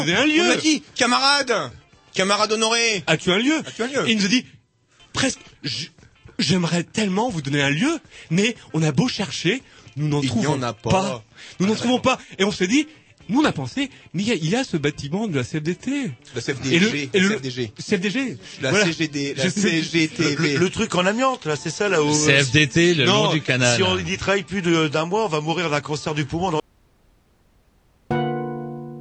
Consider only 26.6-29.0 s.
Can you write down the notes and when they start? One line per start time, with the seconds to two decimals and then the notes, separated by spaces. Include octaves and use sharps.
28.11 D3 A#3 F4 B4 F#5